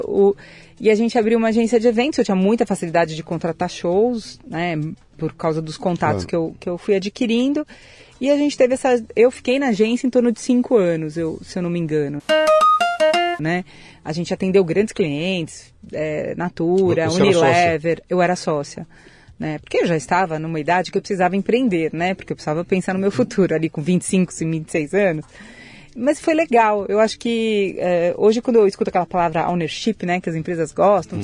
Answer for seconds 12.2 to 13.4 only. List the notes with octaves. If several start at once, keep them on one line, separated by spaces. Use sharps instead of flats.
D#4
D#5
D#6
F5
D#4
F4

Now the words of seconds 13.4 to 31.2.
né? A gente atendeu grandes clientes, é, Natura, Você Unilever. Era eu era sócia. Né? Porque eu já estava numa idade que eu precisava empreender, né? Porque eu precisava pensar no meu futuro ali com 25, 26 anos. Mas foi legal. Eu acho que é, hoje quando eu escuto aquela palavra ownership, né, que as empresas gostam, uhum.